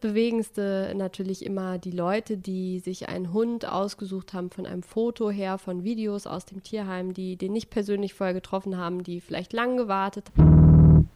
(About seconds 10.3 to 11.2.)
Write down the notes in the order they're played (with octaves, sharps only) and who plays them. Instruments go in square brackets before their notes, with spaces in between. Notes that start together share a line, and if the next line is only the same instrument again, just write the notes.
[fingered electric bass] D#1 D#2 D#3 F3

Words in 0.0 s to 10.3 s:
Bewegendste natürlich immer die Leute, die sich einen Hund ausgesucht haben von einem Foto her, von Videos aus dem Tierheim, die den nicht persönlich vorher getroffen haben, die vielleicht lang gewartet